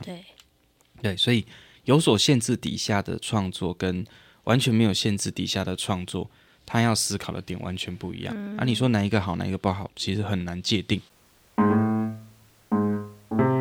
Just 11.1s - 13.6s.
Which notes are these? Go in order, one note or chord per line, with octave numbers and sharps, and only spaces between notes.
G#2
A2
G#2
A2
C3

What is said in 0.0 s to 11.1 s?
对对，所以有所限制底下的创作，跟完全没有限制底下的创作，他要思考的点完全不一样。嗯、啊，你说哪一个好，哪一个不好，其实很难界定。